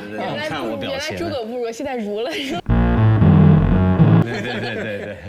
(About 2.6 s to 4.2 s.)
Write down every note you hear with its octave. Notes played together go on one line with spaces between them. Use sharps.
A#1
A2
F#2 D#3 G3
F#1
F#2
A2 D3 E3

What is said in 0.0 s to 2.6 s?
原来看我表情原来猪狗不如，现在如了，是吧？